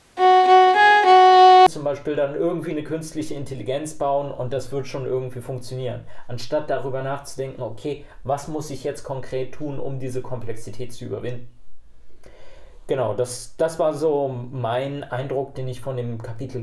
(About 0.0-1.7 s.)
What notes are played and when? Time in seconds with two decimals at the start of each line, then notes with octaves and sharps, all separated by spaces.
0.18 F#4
0.47 F#4
0.76 G#4
1.06 F#4